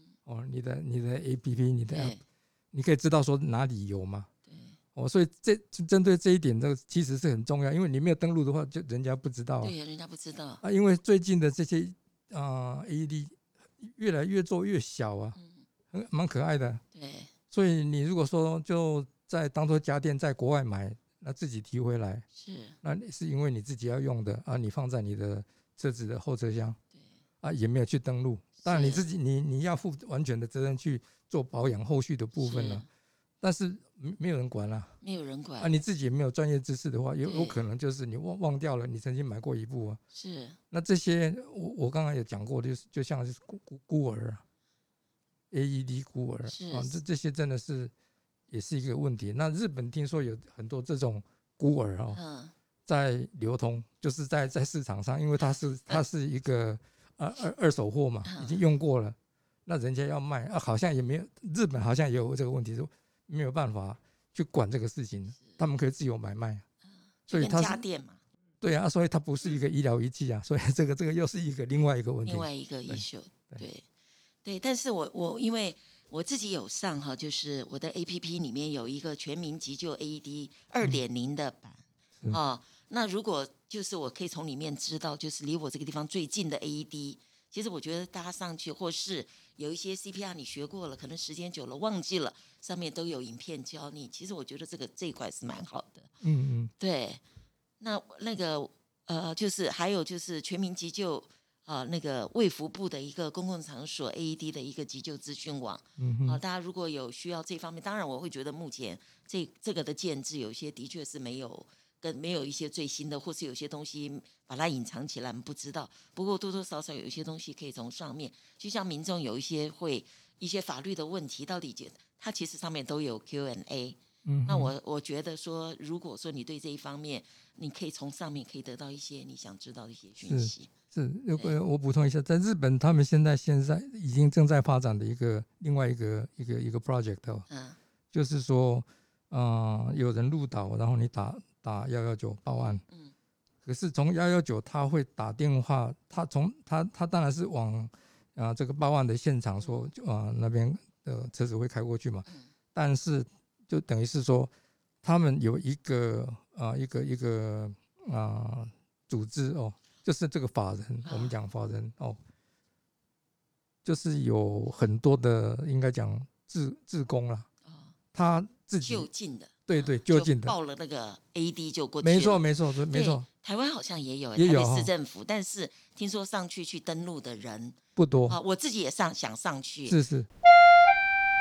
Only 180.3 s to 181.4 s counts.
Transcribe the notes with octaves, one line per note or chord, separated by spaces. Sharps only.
F5
G5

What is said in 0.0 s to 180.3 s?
哦，你的你的 A P P，你的 app，你可以知道说哪里有嘛。对哦，所以这针对这一点，这个其实是很重要，因为你没有登录的话，就人家不知道啊。对，人家不知道。啊因为最近的这些 啊、AED 越来越做越小啊，嗯，很蛮可爱的。对所以你如果说就在当做家电在国外买，那自己提回来，是，那是因为你自己要用的啊，你放在你的车子的后车厢对啊，也没有去登录。当然你自己你你要负完全的责任去做保养后续的部分了是，但是没没有人管了没有人管啊，你自己也没有专业知识的话，有有可能就是你忘忘掉了你曾经买过一部啊。是，那这些我我刚刚有讲过，就是就像是孤孤孤儿啊，AED 孤儿啊，这这些真的是 也是一个问题。那日本听说有很多这种孤儿啊，嗯，在流通，就是在在市场上，因为它是它是一个二二二手货嘛，嗯已经用过了，那人家要卖啊，好像也没有日本好像也有这个问题，就没有办法去管这个事情，他们可以自由买卖，所以跟它是家电嘛，对啊，所以它不是一个医疗仪器啊，所以这个这个又是一个另外一个问题。另。外一个对 issue，对对。对，但是我我因为 我自己有上哈，就是我的 A P P 里面有一个全民急救 A E D 二点零的版 是。啊、那如果就是我可以从里面知道，就是离我这个地方最近的 A E D。其实我觉得大家上去，或是 有一些 CPR 你学过了，可能时间久了忘记了，上面都有影片教你。其实我觉得这个这一块是蛮好的。嗯嗯，对，那那个呃，就是还有就是全民急救 啊那个卫福部的一个公共场所 AED 的一个急救资讯网。嗯哼，啊，大家如果有需要这方面，当然我会觉得目前这这个的建制有些的确是没有跟没有一些最新的，或是有些东西把它隐藏起来，我们不知道。不过多多少少有一些东西可以从上面，就像民众有一些会一些法律的问题，到底解 它其实上面都有 Q&A。嗯，那我我觉得说，如果说你对这一方面，你可以从上面可以得到一些你想知道的一些讯息。是，如果我补充一下，在日本，他们现在现在已经正在发展的一个另外一个一个一个 project 哦，嗯 就是说，呃，有人入岛，然后你打打幺幺九报案，嗯可是从幺幺九他会打电话，他从他他当然是往啊、这个报案的现场说，就啊、那边的车子会开过去嘛，嗯。但是就等于是说，他们有一个啊、一个一个啊、组织哦，就是这个法人，我们讲法人哦，就是有很多的应该讲自自工啦，哦，他自己就近的，对对就近的，报了那个 AD 就过去，没错。没错没错，台湾好像也有，也有台北市政府，但是听说上去去登录的人不多，啊，我自己也上想上去，是是。